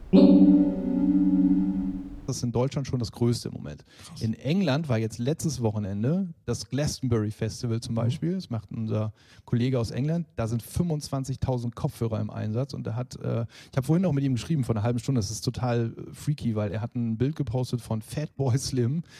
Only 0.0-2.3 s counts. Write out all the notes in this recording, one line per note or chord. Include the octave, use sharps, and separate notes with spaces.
F#3 G3 B3 C#4 D4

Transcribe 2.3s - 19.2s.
Das ist in Deutschland schon das größte im Moment. In England war jetzt letztes Wochenende das Glastonbury Festival zum Beispiel. Das macht unser Kollege aus England. Da sind 25.000 Kopfhörer im Einsatz. Und er hat, äh, ich habe vorhin noch mit ihm geschrieben vor einer halben Stunde. Das ist total äh, freaky, weil er hat ein Bild gepostet von Fatboy Slim